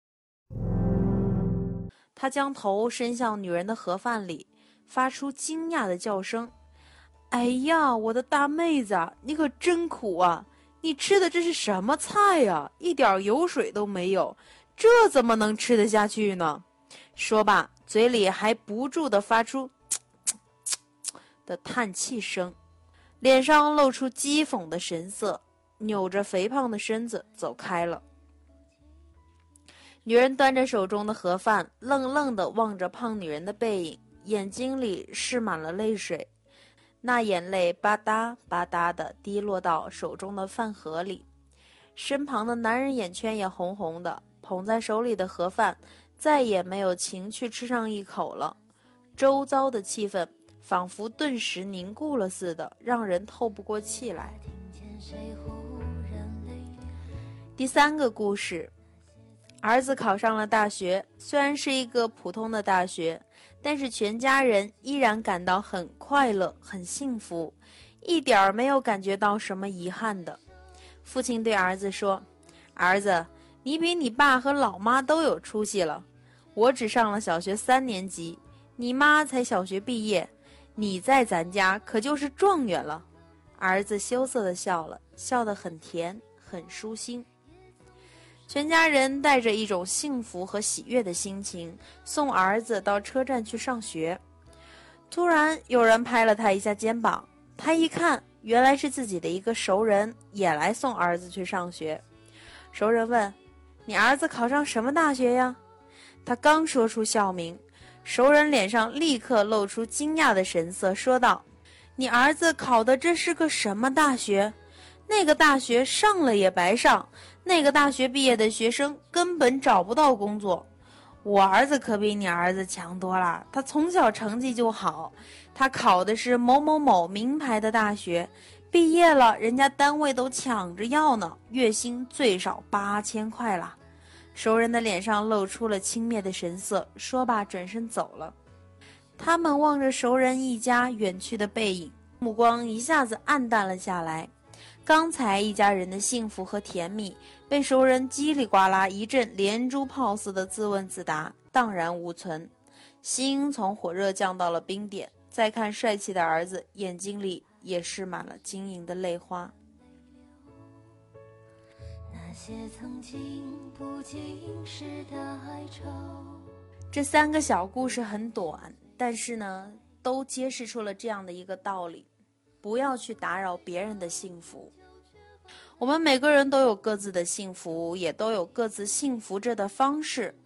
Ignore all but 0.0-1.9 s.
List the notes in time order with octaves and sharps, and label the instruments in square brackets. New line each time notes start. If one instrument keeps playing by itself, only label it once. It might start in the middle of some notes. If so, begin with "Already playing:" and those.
[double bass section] F1 A2 G3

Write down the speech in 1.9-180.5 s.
她将头伸向女人的盒饭里，发出惊讶的叫声：“哎呀，我的大妹子，你可真苦啊！你吃的这是什么菜呀？一点油水都没有，这怎么能吃得下去呢？”说罢，嘴里还不住地发出的叹气声，脸上露出讥讽的神色，扭着肥胖的身子走开了。女人端着手中的盒饭，愣愣地望着胖女人的背影，眼睛里是满了泪水，那眼泪吧嗒吧嗒地滴落到手中的饭盒里。身旁的男人眼圈也红红的，捧在手里的盒饭再也没有情趣吃上一口了。周遭的气氛仿佛顿时凝固了似的，让人透不过气来。第三个故事，儿子考上了大学，虽然是一个普通的大学，但是全家人依然感到很快乐、很幸福，一点儿没有感觉到什么遗憾的。父亲对儿子说：“儿子，你比你爸和老妈都有出息了。我只上了小学三年级，你妈才小学毕业，你在咱家可就是状元了。”儿子羞涩地笑了，笑得很甜，很舒心。全家人带着一种幸福和喜悦的心情送儿子到车站去上学。突然，有人拍了他一下肩膀，他一看，原来是自己的一个熟人也来送儿子去上学。熟人问：“你儿子考上什么大学呀？”他刚说出校名，熟人脸上立刻露出惊讶的神色，说道：“你儿子考的这是个什么大学？那个大学上了也白上，那个大学毕业的学生根本找不到工作。我儿子可比你儿子强多了，他从小成绩就好，他考的是某某某名牌的大学，毕业了人家单位都抢着要呢，月薪最少八千块啦。”熟人的脸上露出了轻蔑的神色，说罢转身走了。他们望着熟人一家远去的背影，目光一下子暗淡了下来。刚才一家人的幸福和甜蜜，被熟人叽里呱啦一阵连珠炮似的自问自答，荡然无存。心从火热降到了冰点。再看帅气的儿子，眼睛里也湿满了晶莹的泪花。那些曾经不经事的哀愁。这三个小故事很短，但是呢，都揭示出了这样的一个道理：不要去打扰别人的幸福。我们每个人都有各自的幸福，也都有各自幸福着的方式。